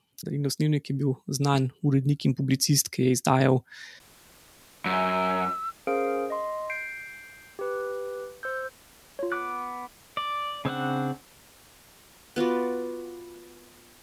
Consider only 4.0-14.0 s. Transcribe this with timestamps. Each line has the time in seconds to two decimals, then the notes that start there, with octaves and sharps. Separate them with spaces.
4.86 F#2 E6
5.87 C#4 G#4 A#4 C5 F5 D7
6.30 D#5 C6
6.70 G6 C7 D7
7.59 G4 B4
8.43 C5 E6 G6
9.19 F4 C#5
9.32 B3 D6 F#6
10.17 D5
10.65 C#3 C4 D4 F#5
12.36 B3 F4 F#4 D5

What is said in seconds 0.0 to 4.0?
Dalino Slivnik je bil znan urednik in publicist, ki je izdajal